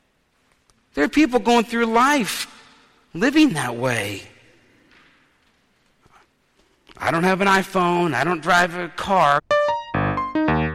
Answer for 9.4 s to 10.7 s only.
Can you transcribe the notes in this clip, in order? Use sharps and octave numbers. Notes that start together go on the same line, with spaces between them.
D5
A#5
G1
C6
D#4
D#2